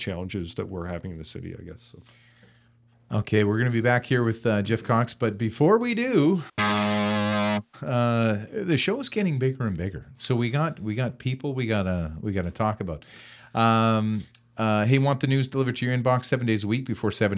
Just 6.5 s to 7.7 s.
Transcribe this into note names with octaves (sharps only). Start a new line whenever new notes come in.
G#2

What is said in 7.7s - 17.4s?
uh, the show is getting bigger and bigger. So we got we got people we gotta we gotta talk about. Um, uh, hey, want the news delivered to your inbox seven days a week before 7